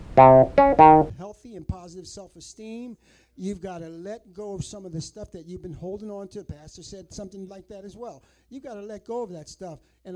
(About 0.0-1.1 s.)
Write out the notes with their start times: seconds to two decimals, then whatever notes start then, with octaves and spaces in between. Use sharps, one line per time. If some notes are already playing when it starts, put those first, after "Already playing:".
0.17 C3
0.58 C#4
0.79 D#3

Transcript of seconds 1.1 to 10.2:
healthy and positive self esteem. You've got to let go of some of the stuff that you've been holding on to. Pastor said something like that as well. You've got to let go of that stuff. And